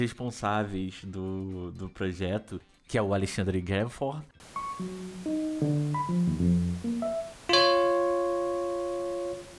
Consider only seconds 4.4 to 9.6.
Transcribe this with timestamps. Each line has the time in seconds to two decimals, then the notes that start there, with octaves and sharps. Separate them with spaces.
4.56 C#6
4.80 F#3
5.26 D#4
5.62 D3
5.94 B5
6.09 F3
6.27 D#2
6.40 F2
6.84 A#3
7.02 E5
7.49 F4 C#5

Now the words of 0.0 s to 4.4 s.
responsáveis do, do projeto, que é o Alexandre Granford,